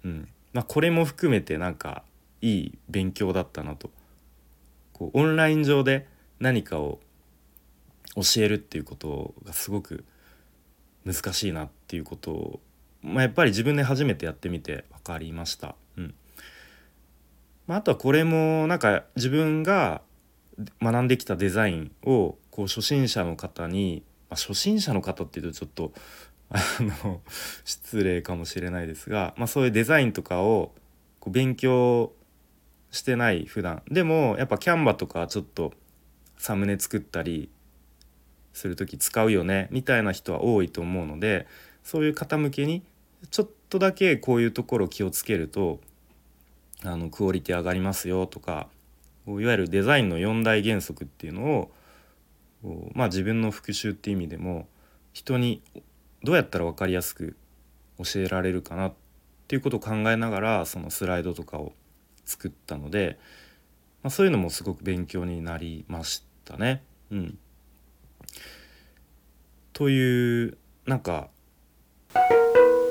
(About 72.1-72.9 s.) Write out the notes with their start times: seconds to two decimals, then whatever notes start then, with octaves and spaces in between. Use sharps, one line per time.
72.16 F#5
72.31 A#4
72.55 B4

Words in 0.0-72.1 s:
うんまあ、これも含めてなんかいい勉強だったなとこうオンライン上で何かを教えるっていうことがすごく難しいなっていうことを、まあ、やっぱり自分で初めてやってみて分かりました。うんまあ、あとはこれもなんか自分が学んできたデザインをこう初心者の方に、まあ、初心者の方っていうとちょっとあの失礼かもしれないですが、まあ、そういうデザインとかをこう勉強してない普段でもやっぱキャンバとかちょっとサムネ作ったりする時使うよねみたいな人は多いと思うのでそういう方向けにちょっとだけこういうところ気をつけるとあのクオリティ上がりますよとか いわゆるデザインの4大原則っていうの をまあ自分の復習っていう意味でも人にどうやったら分かりやすく教えられるかなっていうことを考えながらそのスライドとかを作ったので、まあ、そういうのもすごく勉強になりましたね。うん、というなんか、